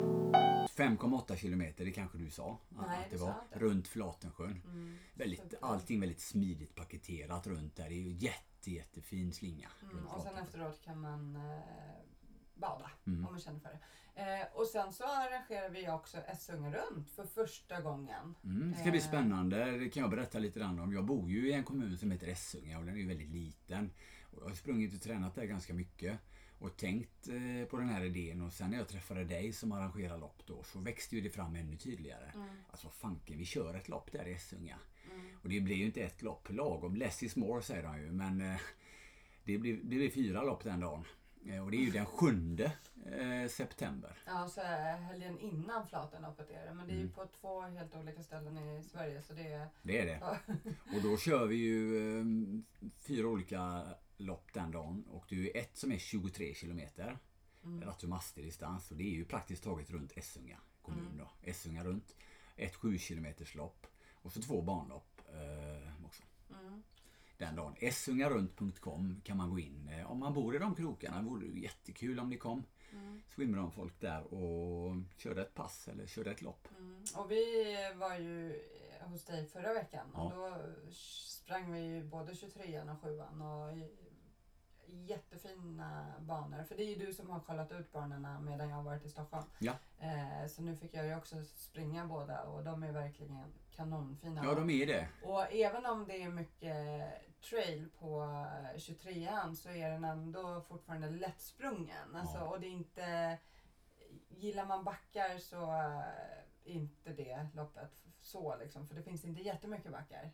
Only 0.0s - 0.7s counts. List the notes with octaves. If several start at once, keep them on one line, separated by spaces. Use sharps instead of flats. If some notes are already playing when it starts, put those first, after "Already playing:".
Already playing: E2 B2 F#3 A3
F#5
G5